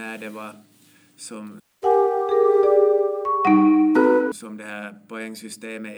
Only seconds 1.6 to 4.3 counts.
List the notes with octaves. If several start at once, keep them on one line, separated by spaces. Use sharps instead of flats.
G4 A#4 F#5 G#5
G#4 A#4
G#4 D5
C#6
G3 D#4 F#5
C4 F#4 A4 B4 F#6